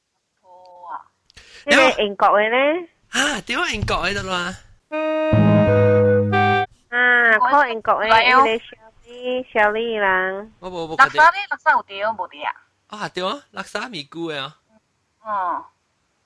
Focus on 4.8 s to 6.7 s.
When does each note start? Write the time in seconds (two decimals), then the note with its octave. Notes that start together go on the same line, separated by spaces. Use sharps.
4.93 D#4
5.33 A2 E3 G#3
5.67 G#2 B4
6.33 G4 F#5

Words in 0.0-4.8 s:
哦呢个英国嘅咧，啊，点解英国喺度啦？